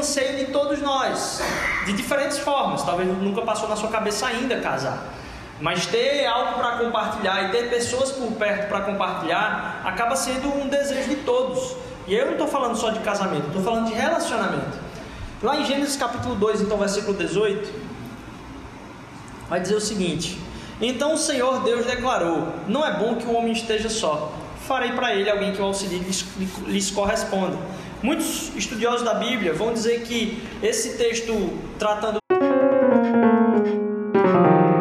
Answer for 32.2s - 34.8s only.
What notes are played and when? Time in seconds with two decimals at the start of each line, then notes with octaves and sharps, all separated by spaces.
32.30 F#4
32.41 C#4
32.50 C4
32.61 C#4
32.72 C4
32.82 B3
32.91 A#3
33.14 A#3
33.23 A3
33.53 G#3
34.14 G3
34.24 F#3
34.34 F3
34.44 D#3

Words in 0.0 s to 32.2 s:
anseio de todos nós, de diferentes formas. Talvez nunca passou na sua cabeça ainda casar. Mas ter algo para compartilhar e ter pessoas por perto para compartilhar acaba sendo um desejo de todos. E eu não estou falando só de casamento, estou falando de relacionamento. Lá em Gênesis capítulo 2, então versículo 18, vai dizer o seguinte: Então o Senhor Deus declarou: Não é bom que o homem esteja só. Farei para ele alguém que o auxilie lhes, lhes corresponda. Muitos estudiosos da Bíblia vão dizer que esse texto tratando